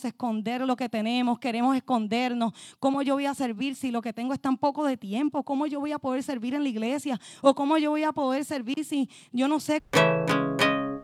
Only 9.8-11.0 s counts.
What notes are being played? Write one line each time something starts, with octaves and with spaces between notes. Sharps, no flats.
C#3 E3 A3 C#4 E5
C#3 G#3 C#4
C#3 G#3 C#4 D#5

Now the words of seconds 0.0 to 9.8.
esconder lo que tenemos, queremos escondernos. ¿Cómo yo voy a servir si lo que tengo es tan poco de tiempo? ¿Cómo yo voy a poder servir en la iglesia? ¿O cómo yo voy a poder servir si yo no sé